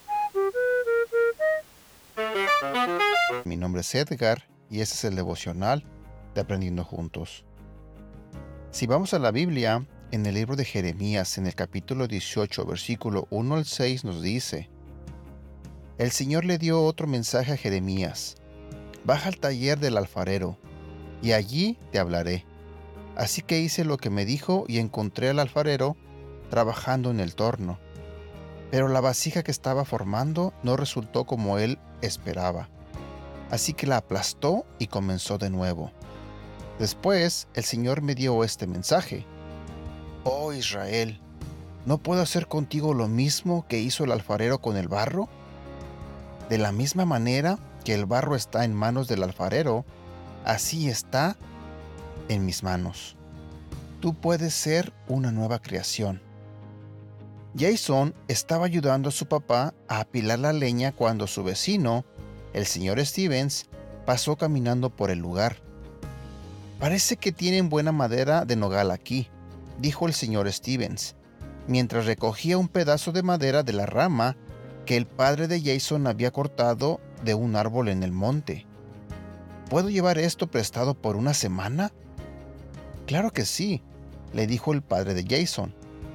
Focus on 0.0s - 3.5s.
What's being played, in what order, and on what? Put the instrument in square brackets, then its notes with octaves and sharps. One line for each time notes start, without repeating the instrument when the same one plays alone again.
[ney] G#5
G4
B4
A#4
A#4
D#5
[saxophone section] A3
G3
D5
C#3
B3
F3
G#4
F5
B2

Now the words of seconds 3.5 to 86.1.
mi nombre es Edgar y ese es el devocional de Aprendiendo Juntos. Si vamos a la Biblia, en el libro de Jeremías, en el capítulo 18, versículo 1 al 6, nos dice, El Señor le dio otro mensaje a Jeremías, Baja al taller del alfarero, y allí te hablaré. Así que hice lo que me dijo y encontré al alfarero trabajando en el torno. Pero la vasija que estaba formando no resultó como él esperaba. Así que la aplastó y comenzó de nuevo. Después el Señor me dio este mensaje. Oh Israel, ¿no puedo hacer contigo lo mismo que hizo el alfarero con el barro? De la misma manera que el barro está en manos del alfarero, así está en mis manos. Tú puedes ser una nueva creación. Jason estaba ayudando a su papá a apilar la leña cuando su vecino, el señor Stevens, pasó caminando por el lugar. Parece que tienen buena madera de nogal aquí, dijo el señor Stevens, mientras recogía un pedazo de madera de la rama que el padre de Jason había cortado de un árbol en el monte. ¿Puedo llevar esto prestado por una semana? Claro que sí, le dijo el padre de Jason.